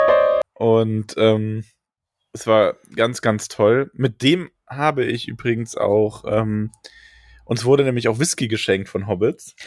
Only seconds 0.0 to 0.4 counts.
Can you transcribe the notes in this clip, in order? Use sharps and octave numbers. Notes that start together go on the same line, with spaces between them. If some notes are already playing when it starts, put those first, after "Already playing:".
Already playing: C#5 D#5
C5 D5